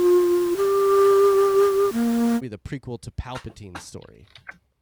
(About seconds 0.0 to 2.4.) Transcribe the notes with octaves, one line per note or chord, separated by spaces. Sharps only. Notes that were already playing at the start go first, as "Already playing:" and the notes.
Already playing: F4
G4
A#3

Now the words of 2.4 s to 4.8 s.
to be the prequel to Palpatine's story?